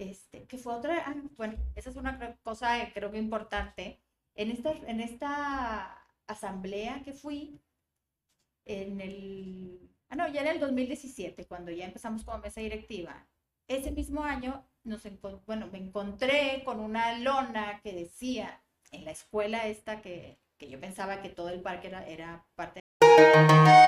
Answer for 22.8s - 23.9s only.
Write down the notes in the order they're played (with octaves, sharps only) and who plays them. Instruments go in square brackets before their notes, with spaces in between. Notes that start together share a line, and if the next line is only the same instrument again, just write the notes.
[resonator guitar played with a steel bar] A#4 [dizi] G#5
[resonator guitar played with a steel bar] D#4
D#3
D#3
[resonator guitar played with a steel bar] D#4 [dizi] F#5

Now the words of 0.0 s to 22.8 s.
este, que fue otra, ah, bueno, esa es una cosa eh, creo que importante. En esta, en esta asamblea que fui, en el, ah, no, ya en el 2017, cuando ya empezamos como mesa directiva, ese mismo año nos bueno, me encontré con una lona que decía, en la escuela esta que, que yo pensaba que todo el parque era, era parte